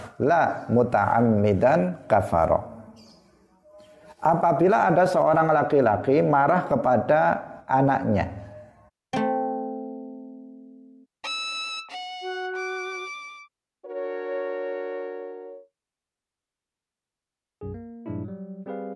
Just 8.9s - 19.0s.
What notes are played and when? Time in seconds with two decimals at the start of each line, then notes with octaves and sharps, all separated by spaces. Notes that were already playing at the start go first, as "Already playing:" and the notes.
9.13 A3 C4
11.24 E6
11.91 F#5
12.22 F#4
12.56 D6
13.86 D4 F#4 A#4 C#5
17.61 B1 F#2 G#4
17.74 A#3
18.06 G2 A#2 F3 G#3 D4 E4
18.25 F#3 G3
18.66 G3 C4 G#4 B4 F5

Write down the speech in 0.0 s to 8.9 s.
la muta'ammidan kafara apabila ada seorang laki-laki marah kepada anaknya